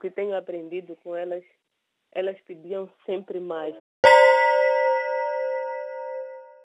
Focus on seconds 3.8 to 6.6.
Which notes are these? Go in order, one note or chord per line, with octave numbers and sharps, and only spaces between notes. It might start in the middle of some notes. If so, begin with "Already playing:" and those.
C5 D5 A#5 B6